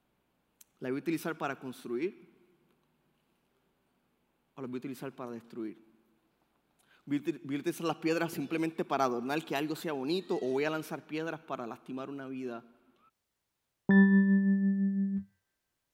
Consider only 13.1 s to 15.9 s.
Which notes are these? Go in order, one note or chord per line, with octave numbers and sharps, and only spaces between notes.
G3 A6